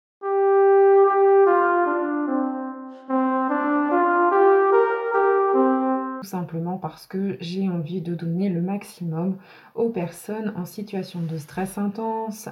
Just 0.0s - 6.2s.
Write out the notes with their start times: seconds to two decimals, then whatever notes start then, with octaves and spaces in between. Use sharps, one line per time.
0.24 G4
1.06 G4
1.47 F4
1.86 D4
2.28 C4
3.09 C4
3.50 D4
3.91 F4
4.32 G4
4.72 A#4
5.14 G4
5.54 C4